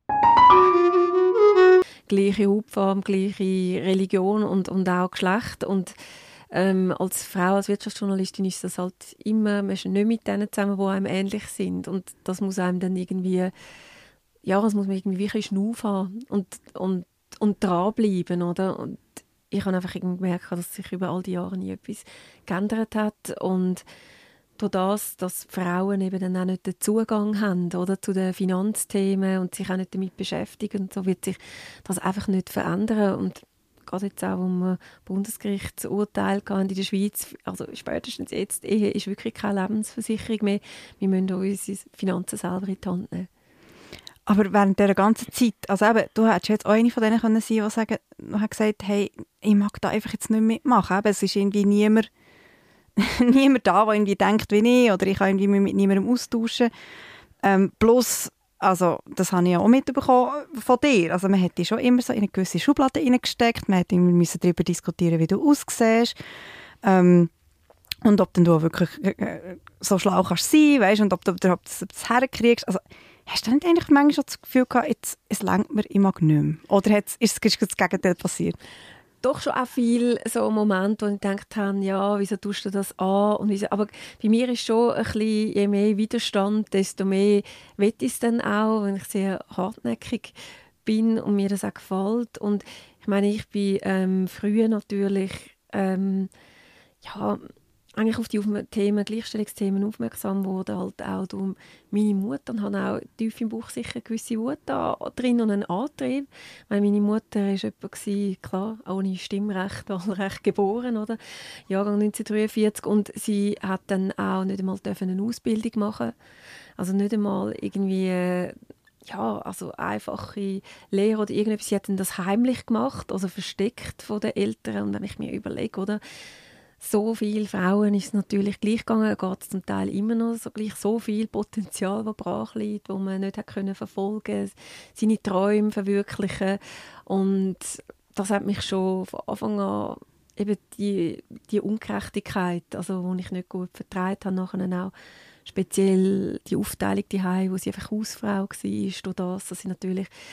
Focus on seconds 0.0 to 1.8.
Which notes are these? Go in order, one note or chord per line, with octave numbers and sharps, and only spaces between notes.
G#5
A#5
B5
F#4 D6
F4
F#4
F4
F#4
A#4
G#4
F#4